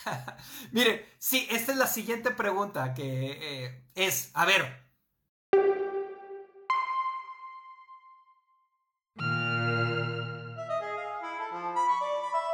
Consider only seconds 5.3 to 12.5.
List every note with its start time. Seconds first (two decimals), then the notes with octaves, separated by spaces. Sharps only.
5.53 G4
6.70 C6
9.19 A#2 D#3 F6
10.57 E5
10.69 D#5
10.81 G#4
10.97 F5
11.23 E4
11.39 A4
11.52 F3
11.76 B5
11.88 C#6
12.01 D5
12.22 B5
12.34 E5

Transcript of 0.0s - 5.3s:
Mire, sí, esta es la siguiente pregunta que eh, es, a ver,